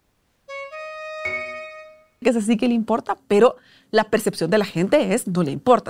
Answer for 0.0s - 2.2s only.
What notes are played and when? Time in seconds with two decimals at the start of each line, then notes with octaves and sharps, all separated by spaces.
0.48 C#5
0.71 D#5
1.25 C#7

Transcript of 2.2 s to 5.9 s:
que es así que le importa, pero la percepción de la gente es no le importa.